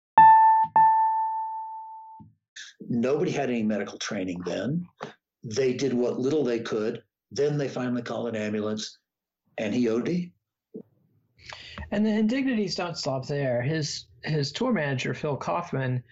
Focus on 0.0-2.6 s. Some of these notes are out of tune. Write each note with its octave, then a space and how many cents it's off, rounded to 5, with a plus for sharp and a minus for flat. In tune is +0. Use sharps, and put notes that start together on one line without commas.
A5 +10
A5 +10